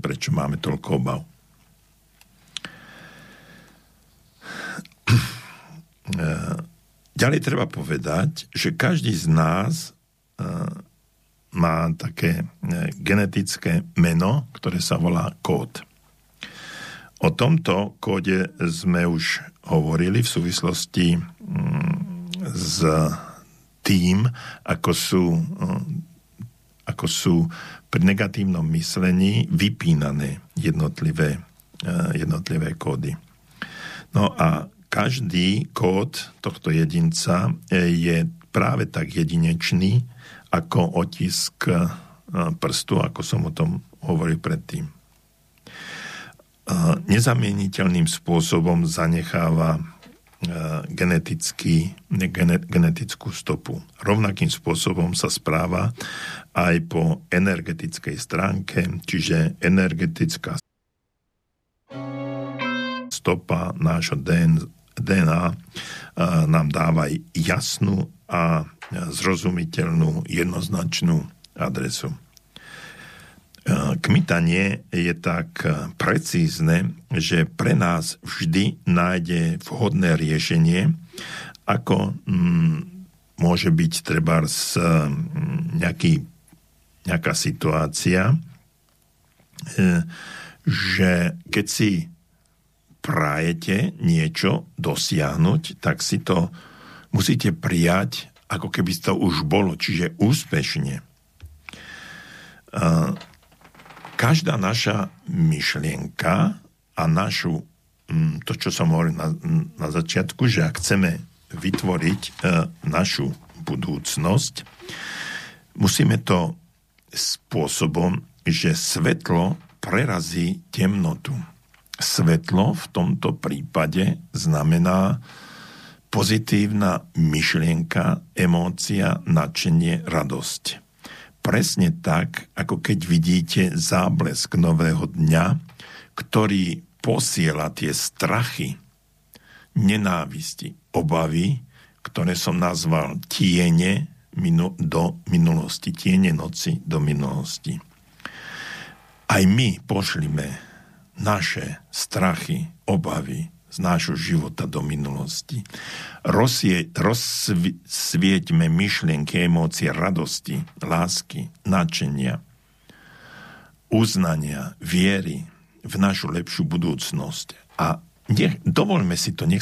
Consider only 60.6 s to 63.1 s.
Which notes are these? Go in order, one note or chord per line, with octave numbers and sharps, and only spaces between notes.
C3 C#4 C#5
B3 C5 E6